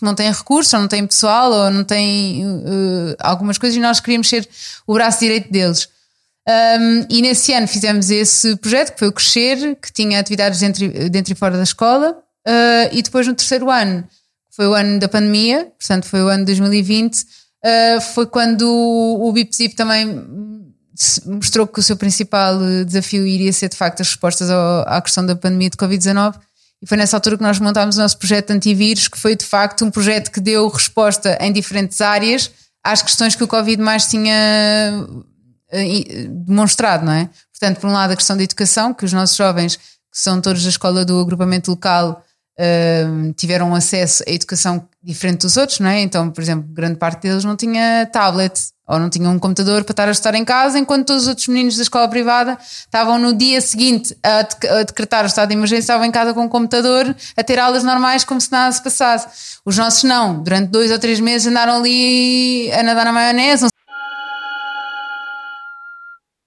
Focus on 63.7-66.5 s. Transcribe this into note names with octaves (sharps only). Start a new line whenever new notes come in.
G#5 F6 F#6